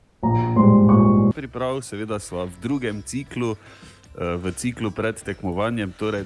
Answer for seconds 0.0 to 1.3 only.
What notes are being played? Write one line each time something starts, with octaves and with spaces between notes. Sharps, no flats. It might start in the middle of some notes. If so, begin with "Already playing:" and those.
A#1 A#5
G#2 G3 C6
A#1 C#6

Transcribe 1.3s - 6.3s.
priprav, seveda sva v drugem ciklu, uh, v ciklu pred tekmovanjem, torej